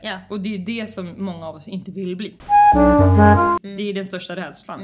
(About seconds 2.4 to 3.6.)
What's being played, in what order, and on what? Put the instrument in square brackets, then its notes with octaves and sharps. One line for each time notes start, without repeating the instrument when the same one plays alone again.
[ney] G#5
[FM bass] B1 [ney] D4
[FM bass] F#2
[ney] G#3
F4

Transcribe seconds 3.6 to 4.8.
Det är den största rädslan.